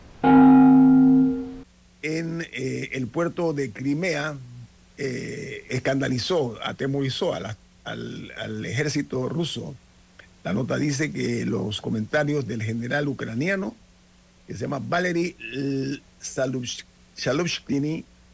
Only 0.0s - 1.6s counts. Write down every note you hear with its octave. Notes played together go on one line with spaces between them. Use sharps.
D#2 C4 A#4 F#5 G#5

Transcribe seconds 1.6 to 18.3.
en eh, el puerto de Crimea eh, escandalizó, atemorizó al, ejército ruso. La nota dice que los comentarios del general ucraniano, que se llama Valery Shalushkini,